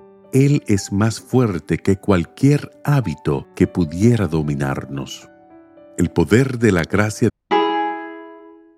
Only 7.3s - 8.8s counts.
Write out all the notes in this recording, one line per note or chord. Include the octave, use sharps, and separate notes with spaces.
E4 G#4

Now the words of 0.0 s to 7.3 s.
Él es más fuerte que cualquier hábito que pudiera dominarnos. El poder de la gracia